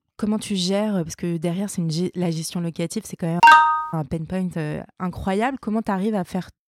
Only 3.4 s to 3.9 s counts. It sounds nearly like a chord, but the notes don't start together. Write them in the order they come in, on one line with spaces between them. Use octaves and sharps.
A#5 G6 D#6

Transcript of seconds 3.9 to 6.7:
un pain point euh, incroyable. Comment tu arrives à faire